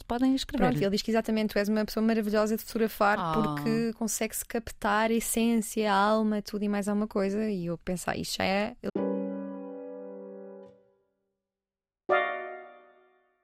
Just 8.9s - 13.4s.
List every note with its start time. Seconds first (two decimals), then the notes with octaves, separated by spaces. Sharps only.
8.95 G3 C#4 A#4 B4
12.09 F#4 D5 D#5 F5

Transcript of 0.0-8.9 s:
podem escrever. Pronto, ele diz que exatamente tu és uma pessoa maravilhosa de fotografar Ah. porque consegue-se captar a essência, a alma, tudo e mais alguma coisa. E eu pensei, isto já é. Ele